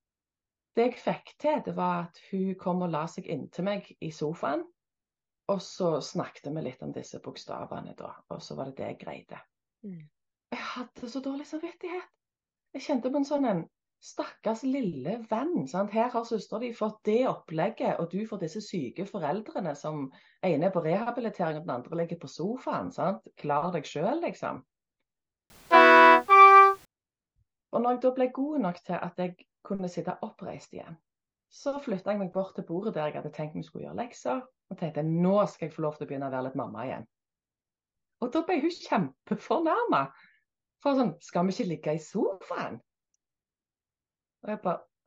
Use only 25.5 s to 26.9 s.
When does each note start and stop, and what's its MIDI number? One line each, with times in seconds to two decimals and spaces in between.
25.72 26.14 59
25.72 26.14 64
25.72 26.14 66
25.72 26.14 71
26.29 26.68 67
26.29 26.68 86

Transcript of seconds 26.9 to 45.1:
Og når jeg da ble god nok til at jeg kunne sitte oppreist igjen, så flytta jeg meg bort til bordet der jeg hadde tenkt vi skulle gjøre lekser, og tenkte nå skal jeg få lov til å begynne å være litt mamma igjen. Og da ble hun kjempefornærma. For sånn, skal vi ikke ligge i sofaen? Og jeg bare